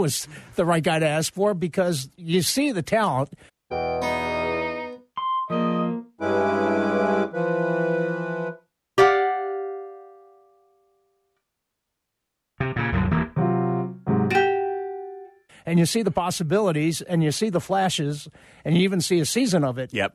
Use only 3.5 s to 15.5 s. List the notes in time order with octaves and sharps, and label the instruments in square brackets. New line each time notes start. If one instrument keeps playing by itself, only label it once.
[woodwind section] E2 [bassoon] B2 [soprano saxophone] G5
[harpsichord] B3 [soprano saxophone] D#4
[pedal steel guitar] C6
[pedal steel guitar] F3 [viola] A#3 [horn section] G#4 D5 D#5
[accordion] G2 G#3 C#4 E4 B4 D6
E3 F3 B4
[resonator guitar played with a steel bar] G4 D5 F5 F#5
[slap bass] C3
A#2 C#3
C2 F#2 A#2 D3
D#1 E3 A#3
[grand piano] C3 F#3 F4
G#2 C3 F#3
[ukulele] F#4 G4 [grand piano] A6 D7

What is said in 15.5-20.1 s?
and you see the possibilities and you see the flashes and you even see a season of it Yep.